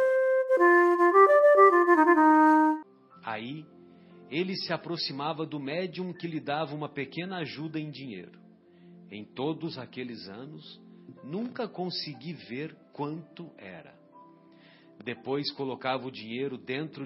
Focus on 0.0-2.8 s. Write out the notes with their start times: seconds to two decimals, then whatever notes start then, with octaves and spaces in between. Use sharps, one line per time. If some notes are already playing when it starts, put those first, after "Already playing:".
Already playing: C5
0.49 C5
0.59 F4
0.98 F4
1.13 G4
1.28 D5
1.42 D5
1.56 G4
1.71 F4
1.86 F4
1.96 D#4
2.06 F4
2.15 D#4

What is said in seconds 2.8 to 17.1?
Aí, ele se aproximava do médium que lhe dava uma pequena ajuda em dinheiro. Em todos aqueles anos, nunca consegui ver quanto era. Depois colocava o dinheiro dentro